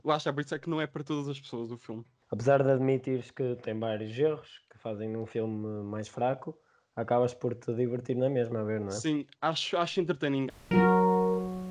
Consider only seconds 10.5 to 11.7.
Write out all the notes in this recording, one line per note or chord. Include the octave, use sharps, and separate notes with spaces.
F#3 F#4 A#4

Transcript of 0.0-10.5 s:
Lá está, por isso é que não é para todas as pessoas o filme. Apesar de admitires que tem vários erros que fazem um filme mais fraco, acabas por te divertir na mesma a ver, não é? Sim, acho, acho entertaining.